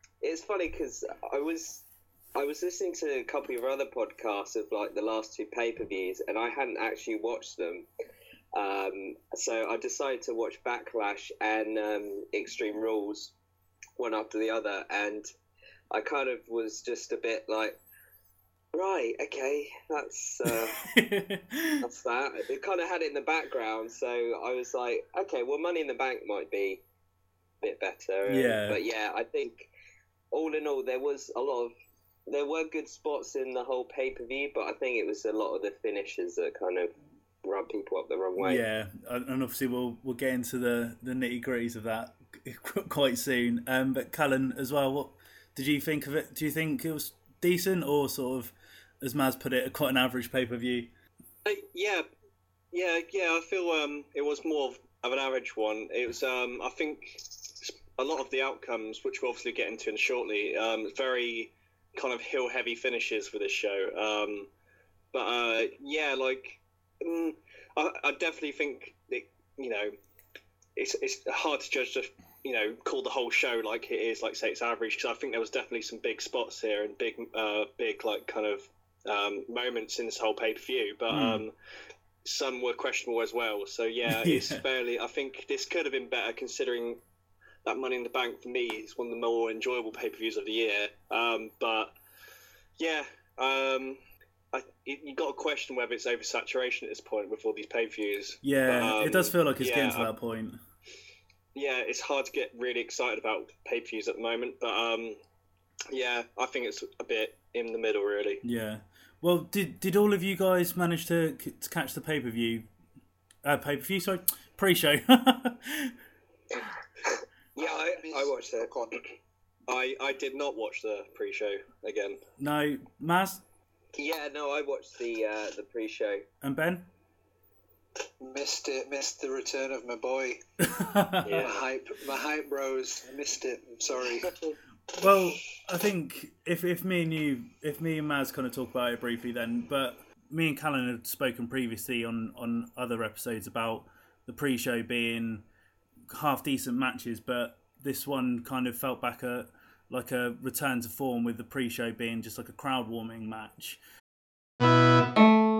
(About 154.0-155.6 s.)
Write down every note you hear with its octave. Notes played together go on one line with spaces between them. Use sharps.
B2 B3 E4
A3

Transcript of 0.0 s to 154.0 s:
it's funny because I was I was listening to a couple of other podcasts of like the last two pay per views, and I hadn't actually watched them. Um, so I decided to watch Backlash and um, Extreme Rules one after the other, and I kind of was just a bit like, right, okay, that's uh, that's that. It kind of had it in the background, so I was like, okay, well, Money in the Bank might be a bit better. Yeah, but yeah, I think all in all, there was a lot of there were good spots in the whole pay per view, but I think it was a lot of the finishes that kind of rub people up the wrong way. Yeah, and obviously we'll we'll get into the the nitty gritties of that quite soon. Um, but Cullen as well, what did you think of it? Do you think it was decent or sort of, as Maz put it, quite an average pay per view? Uh, yeah, yeah, yeah. I feel um, it was more of an average one. It was, um, I think, a lot of the outcomes, which we'll obviously get into in shortly, um, very kind of heel heavy finishes for this show. Um, but uh, yeah, like mm, I, I, definitely think that you know it's it's hard to judge the you know call the whole show like it is like say it's average because I think there was definitely some big spots here and big uh, big like kind of um, moments in this whole pay per view, but. Mm. Um, some were questionable as well. So yeah, yeah, it's fairly. I think this could have been better considering that Money in the Bank for me is one of the more enjoyable pay per views of the year. Um, but yeah, um, I, you got to question whether it's oversaturation at this point with all these pay per views. Yeah, um, it does feel like it's yeah, getting to that point. Yeah, it's hard to get really excited about pay per views at the moment, but um, yeah, I think it's a bit in the middle, really. Yeah. Well, did did all of you guys manage to, to catch the pay per view? Uh, pay per view, sorry, pre show. yeah, I, I watched it. I I did not watch the pre show again. No, Maz. Yeah, no, I watched the uh, the pre-show. And Ben? Missed it. Missed the return of my boy. yeah. My hype, my hype bros. Missed it. I'm sorry. well, I think if if me and you, if me and Maz kind of talk about it briefly, then. But me and Callan had spoken previously on on other episodes about the pre-show being half decent matches, but this one kind of felt back at like a return to form with the pre-show being just like a crowd warming match.